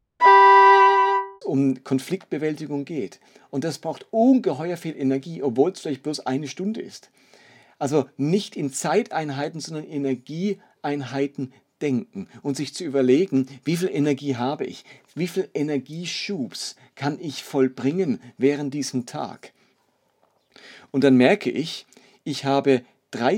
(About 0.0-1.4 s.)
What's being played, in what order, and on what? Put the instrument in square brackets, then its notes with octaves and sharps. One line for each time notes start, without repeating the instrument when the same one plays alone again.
[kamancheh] G4 B5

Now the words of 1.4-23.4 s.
um Konfliktbewältigung geht. Und das braucht ungeheuer viel Energie, obwohl es vielleicht bloß eine Stunde ist. Also nicht in Zeiteinheiten, sondern Energieeinheiten denken und sich zu überlegen, wie viel Energie habe ich, wie viel Energieschubs kann ich vollbringen während diesem Tag. Und dann merke ich, ich habe drei